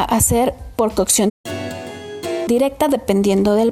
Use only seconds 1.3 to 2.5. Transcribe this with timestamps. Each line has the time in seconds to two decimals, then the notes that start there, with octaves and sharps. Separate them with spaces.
1.45 G2 B2 D4 F#4 C#5 E5
1.71 B3
1.87 G#4
2.23 F4 F#4 A#4 D5 E5 G5